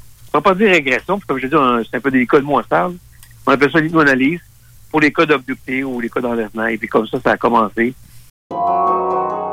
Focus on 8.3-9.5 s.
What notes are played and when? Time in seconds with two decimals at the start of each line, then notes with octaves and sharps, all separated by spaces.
8.51 F#2 F3 G5 B5
8.67 F#3
8.87 F#3 D#4 F#4 B4
9.10 D#3 F#4 C5
9.30 G#4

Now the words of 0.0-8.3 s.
on va pas dire régression, parce que comme je dis, c'est un peu délicat de moi, ça. On appelle ça l'hypnoanalyse pour les cas d'abducté ou les cas d'enlèvement. Et puis comme ça, ça a commencé